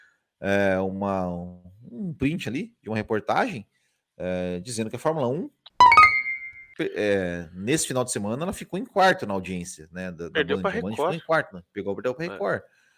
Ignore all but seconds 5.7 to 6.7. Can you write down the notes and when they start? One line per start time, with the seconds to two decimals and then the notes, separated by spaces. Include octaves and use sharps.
5.80 B5
5.86 A#5
5.92 C#7
5.97 D#6
6.03 C7